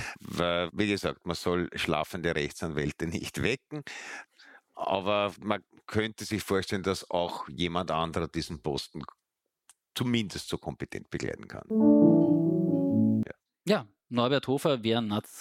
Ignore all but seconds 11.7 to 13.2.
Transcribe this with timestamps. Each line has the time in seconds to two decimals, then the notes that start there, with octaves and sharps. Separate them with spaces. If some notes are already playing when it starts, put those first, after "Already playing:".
Already playing: A3
11.80 D4
12.02 E3
12.24 E3
12.46 F#3
12.68 C#4
12.89 A2